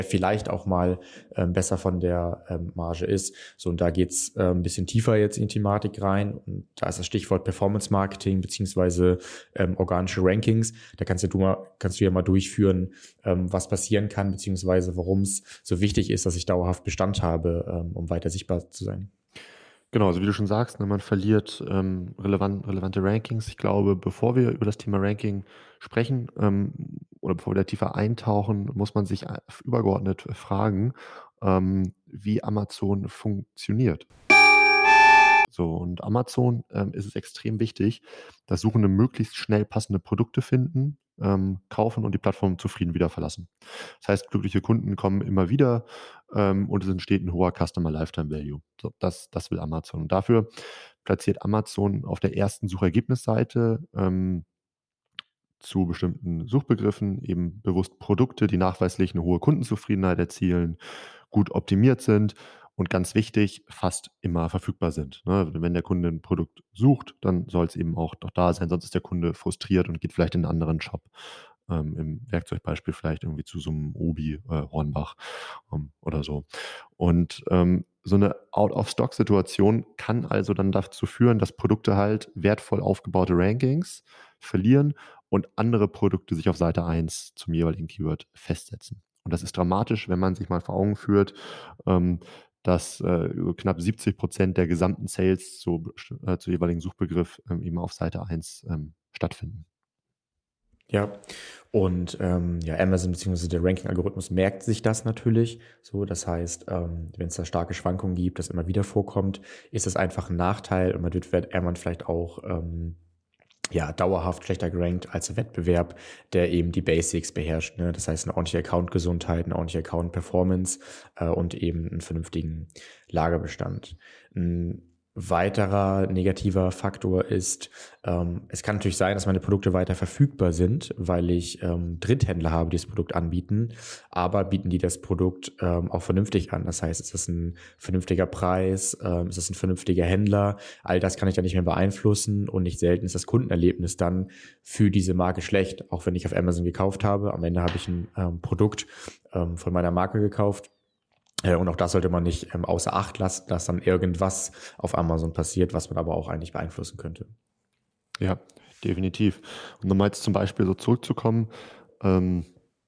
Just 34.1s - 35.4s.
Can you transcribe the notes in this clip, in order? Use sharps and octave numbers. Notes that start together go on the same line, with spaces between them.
G4 G#4 D7
A5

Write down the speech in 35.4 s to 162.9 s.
So und Amazon ähm, ist es extrem wichtig, dass Suchende möglichst schnell passende Produkte finden, ähm, kaufen und die Plattform zufrieden wieder verlassen. Das heißt, glückliche Kunden kommen immer wieder ähm, und es entsteht ein hoher Customer Lifetime Value. So, das, das will Amazon. Und dafür platziert Amazon auf der ersten Suchergebnisseite ähm, zu bestimmten Suchbegriffen eben bewusst Produkte, die nachweislich eine hohe Kundenzufriedenheit erzielen, gut optimiert sind und ganz wichtig, fast immer verfügbar sind. Ne? Wenn der Kunde ein Produkt sucht, dann soll es eben auch doch da sein, sonst ist der Kunde frustriert und geht vielleicht in einen anderen Shop. Ähm, Im Werkzeugbeispiel vielleicht irgendwie zu so einem Obi, äh, Hornbach ähm, oder so. Und ähm, so eine Out-of-Stock-Situation kann also dann dazu führen, dass Produkte halt wertvoll aufgebaute Rankings verlieren und andere Produkte sich auf Seite 1 zum jeweiligen Keyword festsetzen. Und das ist dramatisch, wenn man sich mal vor Augen führt, ähm, dass äh, knapp 70 Prozent der gesamten Sales zu, äh, zu jeweiligen Suchbegriff ähm, eben auf Seite 1 ähm, stattfinden. Ja, und ähm, ja, Amazon bzw. der Ranking-Algorithmus merkt sich das natürlich. So, das heißt, ähm, wenn es da starke Schwankungen gibt, das immer wieder vorkommt, ist das einfach ein Nachteil und man wird, wird Amazon vielleicht auch ähm, ja, dauerhaft schlechter gerankt als Wettbewerb, der eben die Basics beherrscht. Ne? Das heißt, eine ordentliche Account-Gesundheit, eine ordentliche Account-Performance äh, und eben einen vernünftigen Lagerbestand. Ein weiterer negativer Faktor ist, ähm, es kann natürlich sein, dass meine Produkte weiter verfügbar sind, weil ich ähm, Dritthändler habe, die das Produkt anbieten, aber bieten die das Produkt ähm, auch vernünftig an. Das heißt, ist es ein vernünftiger Preis, ähm, ist es ein vernünftiger Händler, all das kann ich dann nicht mehr beeinflussen und nicht selten ist das Kundenerlebnis dann für diese Marke schlecht, auch wenn ich auf Amazon gekauft habe. Am Ende habe ich ein ähm, Produkt ähm, von meiner Marke gekauft und auch das sollte man nicht ähm, außer Acht lassen, dass dann irgendwas auf Amazon passiert, was man aber auch eigentlich beeinflussen könnte. Ja, definitiv. Und nochmal jetzt zum Beispiel so zurückzukommen, ähm,